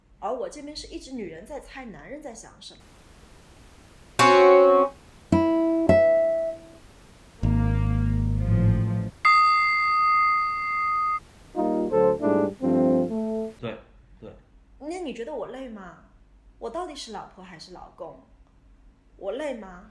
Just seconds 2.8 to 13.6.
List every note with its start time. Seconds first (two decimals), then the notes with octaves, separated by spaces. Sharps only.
4.19 C4 C#4 F#4 C#5
5.32 E4
5.89 E5
7.43 G#1 A#3
8.40 A1 F3
9.25 D#6 C7
11.56 G3 A#3 D#4 F4
11.91 D2 F#3 A4 C5
12.21 G#2 G3 A3 D4 E4 G#4
12.62 G2 F3 A3 C4
13.11 A3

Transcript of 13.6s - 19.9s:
对对。那你觉得我累吗？我到底是老婆还是老公？我累吗？